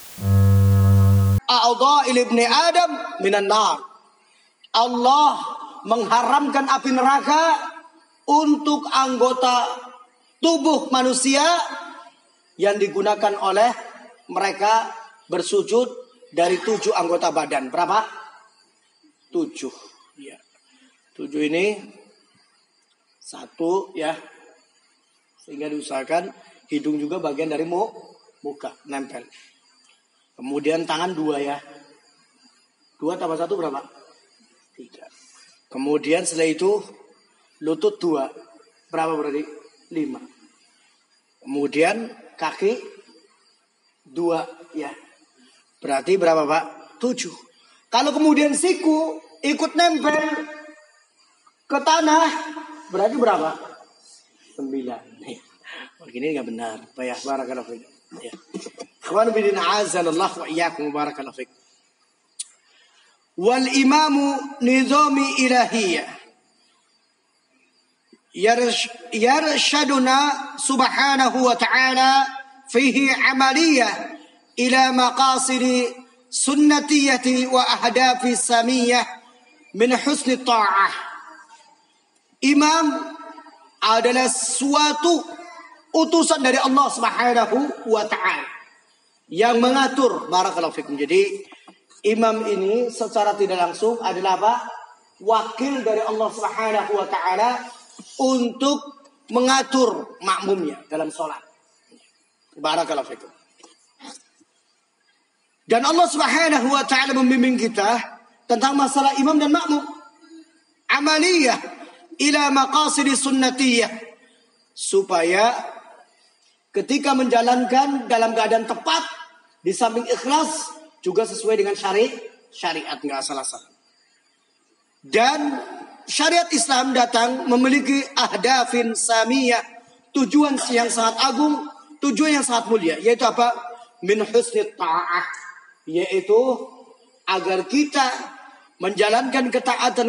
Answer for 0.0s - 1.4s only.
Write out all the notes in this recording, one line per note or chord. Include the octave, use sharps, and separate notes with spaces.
G2